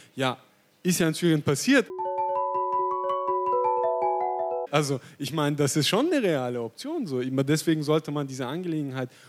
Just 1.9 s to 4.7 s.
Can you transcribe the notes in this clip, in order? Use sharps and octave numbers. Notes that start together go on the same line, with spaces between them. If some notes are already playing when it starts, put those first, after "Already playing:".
Already playing: F#4
A5
C#5
A5
C#5
B5
F#4 B5
B5
F#4
C#6
C#5
C#6
F#4 B5
B5
B4
A5
B4
E5
F#4 G#5
F#5
F#4
E5
B4